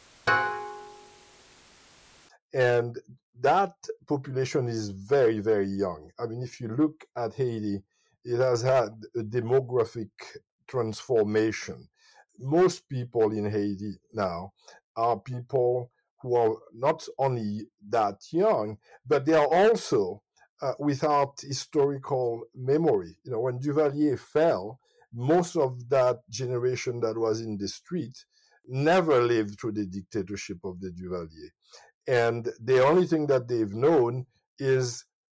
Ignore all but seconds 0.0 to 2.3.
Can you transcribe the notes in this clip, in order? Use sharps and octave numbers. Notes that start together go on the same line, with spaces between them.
C4 F#4 G#4 F#5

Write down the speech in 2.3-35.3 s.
And that population is very, very young. I mean, if you look at Haiti, it has had a demographic transformation. Most people in Haiti now are people who are not only that young, but they are also uh, without historical memory. You know, when Duvalier fell, most of that generation that was in the street never lived through the dictatorship of the Duvalier. And the only thing that they've known is